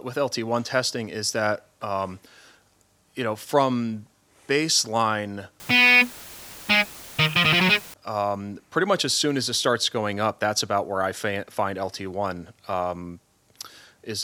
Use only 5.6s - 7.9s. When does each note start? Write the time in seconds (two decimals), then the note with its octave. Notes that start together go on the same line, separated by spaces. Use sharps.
5.70 B3
6.70 G#3
7.19 D#3
7.36 F3
7.45 D#3
7.53 F3
7.61 F#3
7.69 G#3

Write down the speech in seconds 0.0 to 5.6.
with LT1 testing is that um, you know from baseline